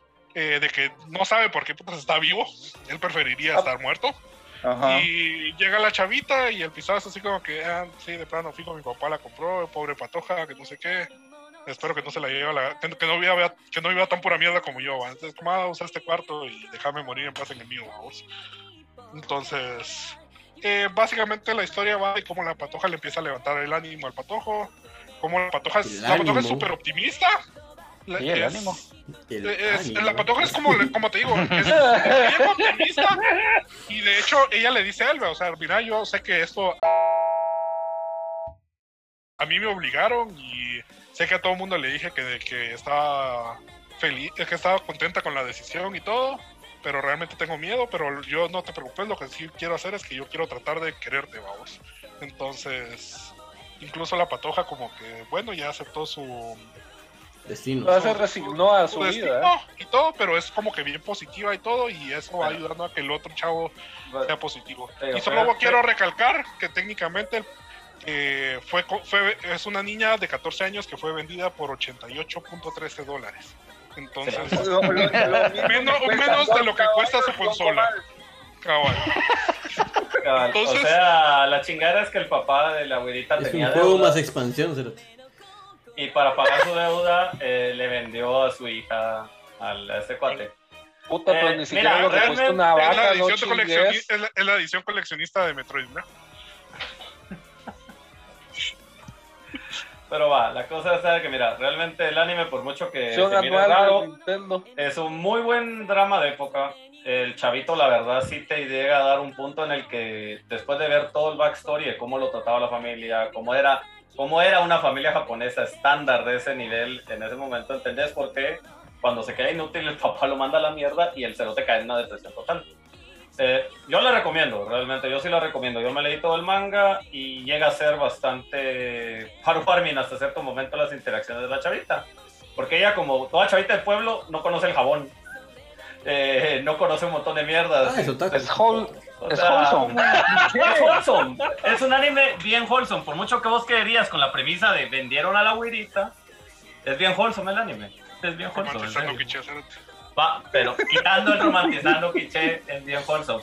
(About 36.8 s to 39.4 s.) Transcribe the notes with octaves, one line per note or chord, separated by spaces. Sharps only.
E5 G#5 A#5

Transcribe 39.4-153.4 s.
a mí me obligaron y sé que a todo el mundo le dije que, que estaba feliz, que estaba contenta con la decisión y todo. pero realmente tengo miedo, pero yo no te preocupes, lo que sí quiero hacer es que yo quiero tratar de quererte, vamos. Entonces, incluso la patoja como que, bueno, ya aceptó su, Destino. No, se resignó a su su vida. destino ¿eh? y todo, pero es como que bien positiva y todo, y eso va ayudando a que el otro chavo sea positivo. Sí, y solo quiero recalcar que técnicamente eh, fue, co- fue es una niña de 14 años que fue vendida por 88.13 dólares. Entonces, Lo- lo- lo mismo menos, de lo que cuesta su consola. Cabal. Cabal, Entonces- o sea, la chingada es que el papá de la güerita Es tenía un juego deuda más expansión, y para pagar su deuda eh, le vendió a su hija al, a este cuate. Puta, Eh, pero ni siquiera mira, lo que una Es la, vaca, no es la- es la edición coleccionista de Metroid, ¿no? Pero va, la cosa es que mira, realmente el anime por mucho que se mire raro, es un muy buen drama de época. El chavito, la verdad, sí te llega a dar un punto en el que después de ver todo el backstory de cómo lo trataba la familia, cómo era, cómo era una familia japonesa estándar de ese nivel en ese momento, entendés por qué cuando se queda inútil el papá lo manda a la mierda y el cerote cae en una depresión total. Eh, yo la recomiendo, realmente, yo sí la recomiendo. Yo me leí todo el manga y llega a ser bastante Haru Farmin hasta cierto momento las interacciones de la chavita. Porque ella, como toda chavita del pueblo, no conoce el jabón. Eh, no conoce un montón de mierdas. Ah, eso está. Es, whole, O es sea, wholesome. es wholesome. Es un anime bien wholesome. Por mucho que vos querías con la premisa de vendieron a la güirita, es bien wholesome el anime. Es bien wholesome. En. Va, pero quitando el romantizando quiche, es bien wholesome.